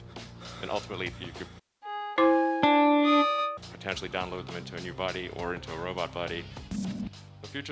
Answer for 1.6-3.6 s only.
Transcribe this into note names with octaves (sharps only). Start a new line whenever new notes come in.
G#4
E4 C5 G#5 D6
D4
D5 D#6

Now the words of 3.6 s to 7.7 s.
potentially download them into a new body or into a robot body. The future